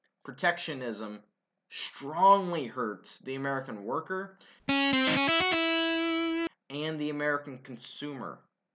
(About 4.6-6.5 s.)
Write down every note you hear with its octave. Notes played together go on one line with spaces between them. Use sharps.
C#4
C4
D#4
C#4
E4
F#4
E4